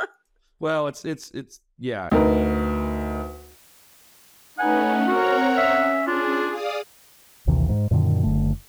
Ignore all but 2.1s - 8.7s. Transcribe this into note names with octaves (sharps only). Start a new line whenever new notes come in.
D2 D#4 A#4 B4
A3 C#4 D#4 B4 F#5 G#5
C4 F#4 A#4 C#5 A#5
C#4 E5
D4 F4 G#4
G#4 D5 F5 D#6
A#1 D#2 C3 E3
G#2
F#2 A#2 D3 D#3
F#1 D3 A3